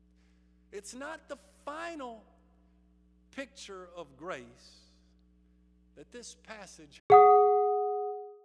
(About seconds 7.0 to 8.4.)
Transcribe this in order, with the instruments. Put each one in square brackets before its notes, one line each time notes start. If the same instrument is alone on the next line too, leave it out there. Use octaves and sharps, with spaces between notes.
[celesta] G#4 F#5 D#6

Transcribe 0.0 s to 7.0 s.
it's not the final picture of grace that this passage